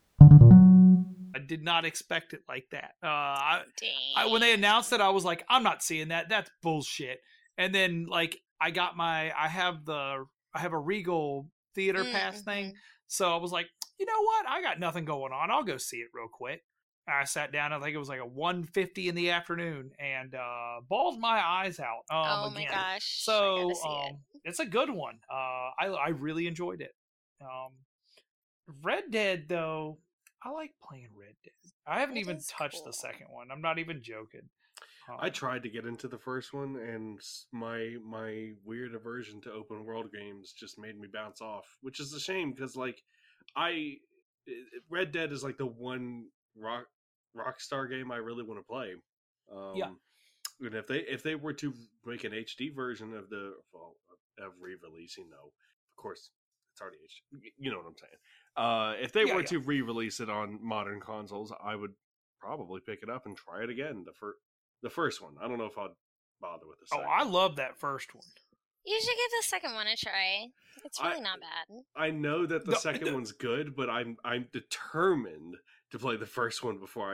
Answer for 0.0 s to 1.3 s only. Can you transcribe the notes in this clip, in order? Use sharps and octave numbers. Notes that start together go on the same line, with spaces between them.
D3
D3
A#2
F#3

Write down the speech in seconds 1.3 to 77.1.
I did not expect it like that. Uh, I, I, when they announced it, I was like, I'm not seeing that. That's bullshit. And then like I got my, I have the, I have a Regal theater Mm, pass thing. So I was like, you know what? I got nothing going on. I'll go see it real quick. I sat down. I think it was like a 150 in the afternoon, and uh, bawled my eyes out. Um, oh my again. gosh. So it. um, it's a good one. Uh, I I really enjoyed it. Um, Red Dead though, I like playing Red Dead. I haven't It even is touched cool. the second one. I'm not even joking. Um, I tried to get into the first one, and my my weird aversion to open world games just made me bounce off, which is a shame because like I Red Dead is like the one rock Rockstar game I really want to play. Um, Yeah. and if they if they were to make an HD version of the well, of re-releasing, no, of course it's already HD. You know what I'm saying? Uh, if they Yeah, were yeah. to re-release it on modern consoles, I would probably pick it up and try it again. The first the first one. I don't know if I'd bother with the Second. oh. I love that first one. You should give the second one a try. It's really I- not bad. I know that the No, second the- one's good, but I'm I'm determined to play the first one before